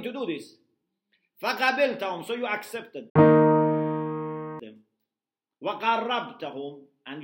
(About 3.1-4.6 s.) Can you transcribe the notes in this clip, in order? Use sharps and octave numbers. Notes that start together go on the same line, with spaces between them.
D#3 A#3 D#4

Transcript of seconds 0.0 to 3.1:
to do this فقبلتهم so you accepted